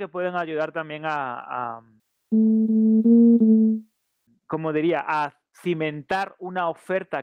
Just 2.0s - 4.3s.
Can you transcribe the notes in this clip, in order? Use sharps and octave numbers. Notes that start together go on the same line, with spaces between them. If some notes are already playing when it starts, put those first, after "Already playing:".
A3
A3
A#3
A3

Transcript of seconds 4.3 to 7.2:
como diría, a cimentar una oferta